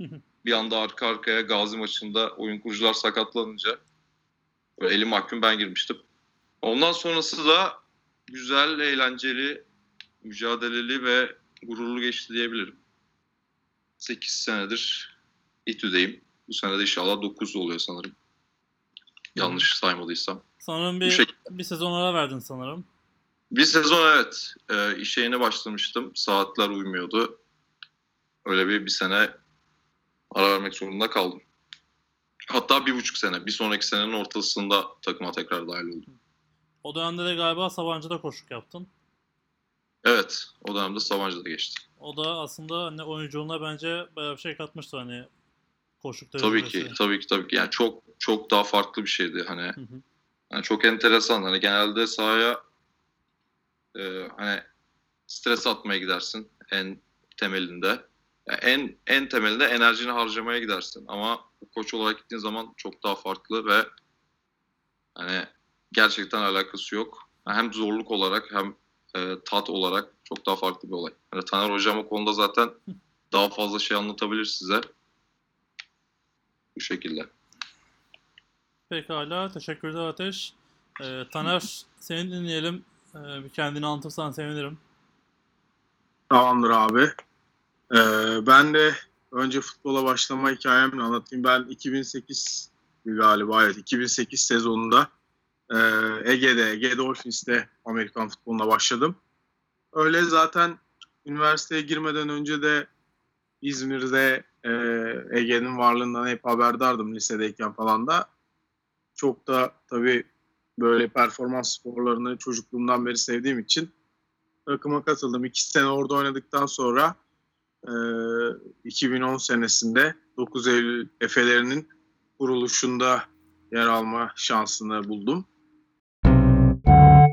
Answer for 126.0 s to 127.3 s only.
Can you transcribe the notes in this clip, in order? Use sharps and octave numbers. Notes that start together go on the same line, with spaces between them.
B1 C3
C#2 F#2 D3 F#5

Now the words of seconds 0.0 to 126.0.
bir anda arka arkaya Gazi maçında oyun kurucular sakatlanınca böyle elim mahkum ben girmiştim. Ondan sonrası da güzel, eğlenceli, mücadeleli ve gururlu geçti diyebilirim. 8 senedir İTÜ'deyim. Bu sene de inşallah 9 oluyor sanırım. Yanlış saymadıysam. Sanırım bir, şekilde. bir sezon ara verdin sanırım. Bir sezon evet. E, işe yeni başlamıştım. Saatler uymuyordu. Öyle bir bir sene ara vermek zorunda kaldım. Hatta bir buçuk sene. Bir sonraki senenin ortasında takıma tekrar dahil oldum. O dönemde de galiba Sabancı'da koşuk yaptın. Evet. O dönemde Sabancı'da geçti. O da aslında hani oyunculuğuna bence bayağı bir şey katmıştı hani koşuk Tabii ki. Tabii ki. Tabii ki. Yani çok çok daha farklı bir şeydi. Hani Hı hı. Yani çok enteresan. Hani genelde sahaya e, hani stres atmaya gidersin en temelinde. Yani en en temelinde enerjini harcamaya gidersin. Ama koç olarak gittiğin zaman çok daha farklı ve hani gerçekten alakası yok. Hem zorluk olarak hem e, tat olarak çok daha farklı bir olay. Yani Taner Hocam o konuda zaten daha fazla şey anlatabilir size. Bu şekilde. Pekala. Teşekkürler Ateş. Ee, Taner seni dinleyelim. Ee, bir kendini anlatırsan sevinirim. Tamamdır abi. Ee, ben de önce futbola başlama hikayemle anlatayım. Ben 2008 galiba evet 2008 sezonunda e, Ege'de, Ege Dolphins'te Amerikan futboluna başladım. Öyle zaten üniversiteye girmeden önce de İzmir'de e, Ege'nin varlığından hep haberdardım lisedeyken falan da. Çok da tabii böyle performans sporlarını çocukluğumdan beri sevdiğim için takıma katıldım. İki sene orada oynadıktan sonra e, 2010 senesinde 9 Eylül Efe'lerinin kuruluşunda yer alma şansını buldum.